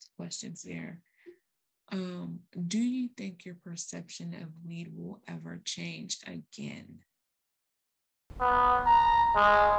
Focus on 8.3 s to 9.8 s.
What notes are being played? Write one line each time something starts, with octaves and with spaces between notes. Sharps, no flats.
B3
A#5
G#3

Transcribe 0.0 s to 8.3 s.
questions here. Um, do you think your perception of weed will ever change again?